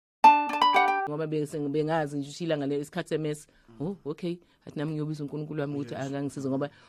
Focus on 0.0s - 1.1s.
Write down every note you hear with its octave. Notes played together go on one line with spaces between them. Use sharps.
D4 A5
D4 A5
B5
G4 F#5
G5